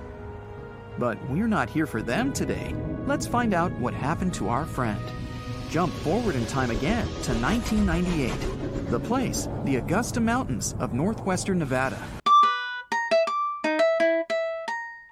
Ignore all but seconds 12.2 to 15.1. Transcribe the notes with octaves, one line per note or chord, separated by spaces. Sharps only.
D6
B4
A#5
E5
D6
D#4
E5
E4
E5
A#5